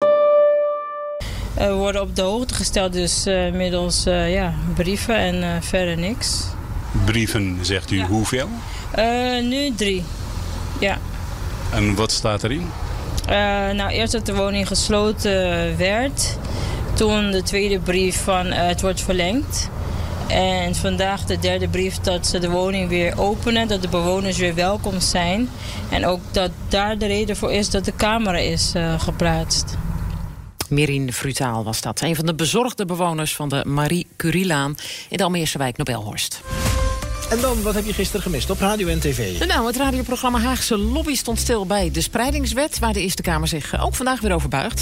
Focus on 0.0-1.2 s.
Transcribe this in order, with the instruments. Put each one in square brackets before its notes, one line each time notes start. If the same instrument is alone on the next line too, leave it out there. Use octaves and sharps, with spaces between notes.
[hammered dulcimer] D5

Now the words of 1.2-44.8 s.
We worden op de hoogte gesteld, dus middels ja, brieven en verder niks brieven, zegt u. Hoeveel? Uh, nu drie, ja. En wat staat erin? Uh, nou, eerst dat de woning gesloten werd. Toen de tweede brief van uh, het wordt verlengd. En vandaag de derde brief dat ze de woning weer openen. Dat de bewoners weer welkom zijn. En ook dat daar de reden voor is dat de camera is geplaatst. Merin Frutaal was dat. Een van de bezorgde bewoners van de Marie Curielaan in de Almeerse wijk Nobelhorst. En dan, wat heb je gisteren gemist op radio en tv? Nou, het radioprogramma Haagse Lobby stond stil bij de spreidingswet... waar de Eerste Kamer zich eh, ook vandaag weer over buigt.